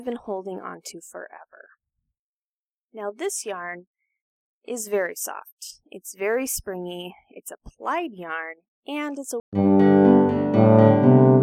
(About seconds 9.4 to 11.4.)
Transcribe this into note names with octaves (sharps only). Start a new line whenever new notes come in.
G2 G3
D3
B3
D2
A2 G3
D3
C3 B3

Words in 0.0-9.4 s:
been holding onto forever. Now, this yarn is very soft. It's very springy, it's a plied yarn, and it's a